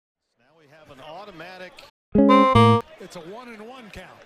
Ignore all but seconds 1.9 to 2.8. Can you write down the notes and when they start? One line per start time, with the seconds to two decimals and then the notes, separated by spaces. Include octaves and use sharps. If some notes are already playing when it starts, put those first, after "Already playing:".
2.15 G#3 C#4
2.29 C4
2.55 A2 A#3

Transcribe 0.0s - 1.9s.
Now we have an automatic.